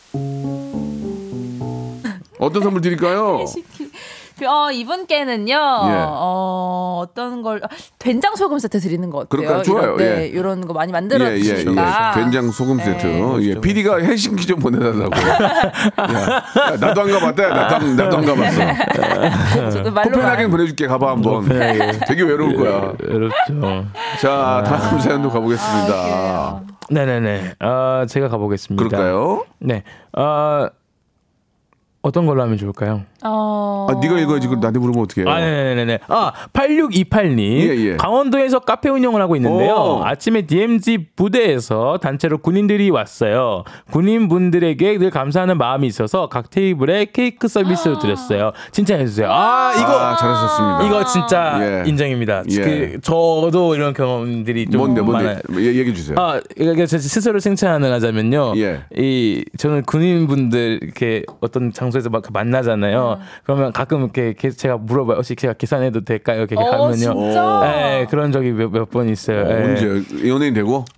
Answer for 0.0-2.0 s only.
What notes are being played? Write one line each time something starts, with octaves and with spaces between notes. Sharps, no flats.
C#3
C#4
D2
G3
B2
B1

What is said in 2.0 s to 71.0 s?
어, 떤 선물 드릴까요? 어, 이분께는요, 예. 어, 어떤 걸, 아, 된장 소금 세트 드리는 거 어때요? 그럴까요? 좋아요. 이런, 네, 예. 이런 거 많이 예, 만들어 예, 예. 주시니까. 된장 소금 세트. 네. 예. PD가 헬싱키 좀 보내달라고. 야, 야, 나도 안 가봤다. 야, 나도, 안- 나도 안 가봤어. 저도 말로 코펜하겐 보내줄게. 가봐 한번. 코펜하겐. 되게 외로울 거야. 외롭죠. 자, 다음 사연도 가보겠습니다. 아, 네네네. 아 제가 가보겠습니다. 그럴까요? 네. 아 어 떤 걸로 하면 좋을까요? 어, 아, 네가 이거 지금 나한테 물으면 어떡해요? 아, 네네네. 아, 8628님. 예, 예. 강원도에서 카페 운영을 하고 있는데요. 오. 아침에 DMZ 부대에서 단체로 군인들이 왔어요. 군인분들에게 늘 감사하는 마음이 있어서 각 테이블에 케이크 서비스를 드렸어요. 칭찬해주세요. 아, 이거. 아, 잘하셨습니다. 이거 진짜 예. 인정입니다. 예. 그, 저도 이런 경험들이 좀 뭔데, 뭔데? 많아요. 예, 얘기해 주세요. 아, 이게 제 스스로 칭찬을 하자면요. 예. 이 저는 군인분들 이렇게 어떤 장소 에서 막 만나잖아요. 그러면 가끔 이렇게 게- 제가 물어봐요. 혹시 제가 계산해도 될까요? 이렇게 어, 하면요. 진짜? 네, 그런 적이 몇번 있어요. 어, 예. 언제 연예인 되고?